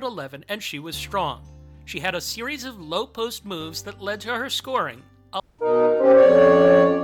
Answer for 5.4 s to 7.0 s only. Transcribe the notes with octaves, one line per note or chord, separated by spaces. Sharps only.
B2 D#4 A#4
C#4 G4 C5
F2 C#5 D5
C#4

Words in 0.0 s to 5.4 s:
11 and she was strong. She had a series of low post moves that led to her scoring a